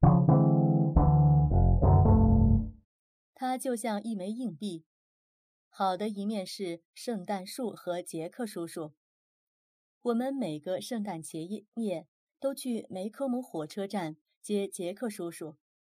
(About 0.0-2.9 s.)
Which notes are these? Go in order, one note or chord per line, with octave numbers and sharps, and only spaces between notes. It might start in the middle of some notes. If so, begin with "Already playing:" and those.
C#3 F3
D3 E3 G#3 C4
D2 D3 E3
F1
D#1 C2 F#2 D3
F1 C2 G2 A3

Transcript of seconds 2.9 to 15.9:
它就像一枚硬币，好的一面是圣诞树和杰克叔叔。我们每个圣诞节夜都去梅科姆火车站接杰克叔叔，